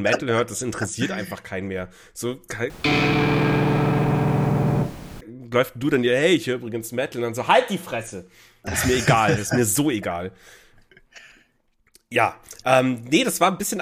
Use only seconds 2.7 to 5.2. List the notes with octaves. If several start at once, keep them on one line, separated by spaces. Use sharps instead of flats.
B1 D3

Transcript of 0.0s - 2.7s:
Metal hört, das interessiert einfach keinen mehr. So